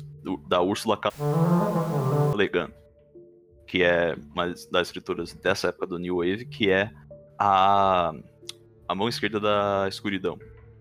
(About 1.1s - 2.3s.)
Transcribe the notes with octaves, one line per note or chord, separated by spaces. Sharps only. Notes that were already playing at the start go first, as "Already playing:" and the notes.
D3
E3
F3
G#3
E3
D3
C3
D3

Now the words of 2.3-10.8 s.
Le Guin, que é uma das escritoras dessa época do New Wave, que é a, a mão esquerda da escuridão,